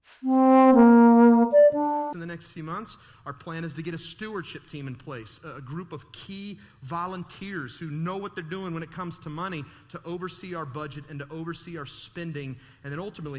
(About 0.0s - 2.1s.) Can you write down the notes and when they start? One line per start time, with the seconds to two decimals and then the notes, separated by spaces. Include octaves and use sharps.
0.23 C4
0.75 A#3
1.52 D5
1.73 D4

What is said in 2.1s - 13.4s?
in the next few months, our plan is to get a stewardship team in place, a, group of key volunteers who know what they're doing when it comes to money to oversee our budget and to oversee our spending. And then ultimately,